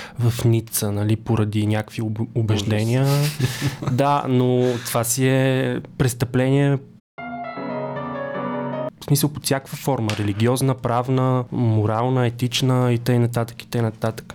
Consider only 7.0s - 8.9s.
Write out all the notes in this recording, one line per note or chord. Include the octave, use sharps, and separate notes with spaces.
E2 F5
E5
C#3 F#3 B3
D#5
E2 D5
C#5
C#3 F#3 B3 D5
D5
D#5